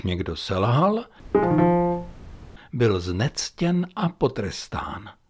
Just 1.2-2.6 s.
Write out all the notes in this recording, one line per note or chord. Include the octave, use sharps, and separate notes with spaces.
G#3
F3
D#3
F3